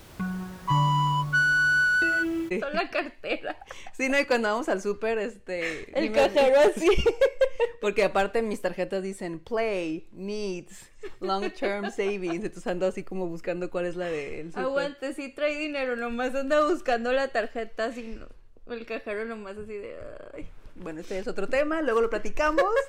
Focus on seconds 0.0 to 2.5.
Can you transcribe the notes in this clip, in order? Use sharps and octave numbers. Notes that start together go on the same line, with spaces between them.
F#3
D3 B5 C#6
F#6
E4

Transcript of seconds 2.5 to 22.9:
visto la cartera. Sí, no, y cuando vamos al súper, este... El cajero así. Porque aparte mis tarjetas dicen play, needs, long term savings. Entonces ando así como buscando cuál es la del súper. Aguante, sí trae dinero, nomás anda buscando la tarjeta así, no- el cajero nomás así de... Ay. Bueno, este es otro tema, luego lo platicamos.